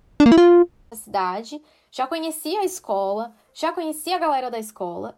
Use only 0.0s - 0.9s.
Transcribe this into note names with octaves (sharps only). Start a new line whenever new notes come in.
D4
A#3
E4
F4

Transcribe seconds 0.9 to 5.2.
a cidade, já conhecia a escola, já conhecia a galera da escola.